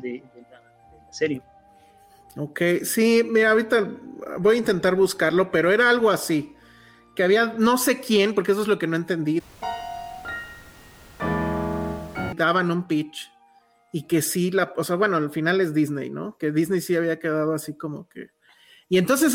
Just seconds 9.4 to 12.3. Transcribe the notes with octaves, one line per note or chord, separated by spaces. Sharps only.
F5 F#5 A#5
F6 A#6
D#2 E3 G#3 B5 D6 A6
D#1 F#2 F#5 F6 C#7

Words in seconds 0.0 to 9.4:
de la serie. Ok, sí, mira, ahorita voy a intentar buscarlo, pero era algo así, que había no sé quién, porque eso es lo que no entendí,